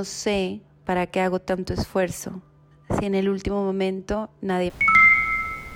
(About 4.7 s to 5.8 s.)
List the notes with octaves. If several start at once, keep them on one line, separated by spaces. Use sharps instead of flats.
C#7
E6
C7